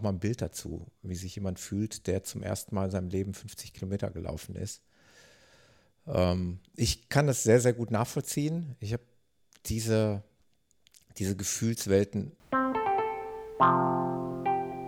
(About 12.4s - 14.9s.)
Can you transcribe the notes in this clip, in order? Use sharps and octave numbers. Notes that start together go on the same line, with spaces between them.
C4
A4
G4
A4
C3 F3
G4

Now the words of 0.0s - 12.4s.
mal ein Bild dazu, wie sich jemand fühlt, der zum ersten Mal in seinem Leben 50 Kilometer gelaufen ist. Ähm, ich kann das sehr, sehr gut nachvollziehen. Ich habe diese, diese Gefühlswelten